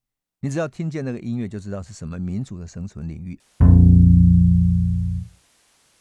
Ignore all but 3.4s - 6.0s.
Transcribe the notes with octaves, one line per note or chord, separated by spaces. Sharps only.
A#1 F2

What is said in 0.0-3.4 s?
你只要听见那个音乐，就知道是什么民族的生存领域。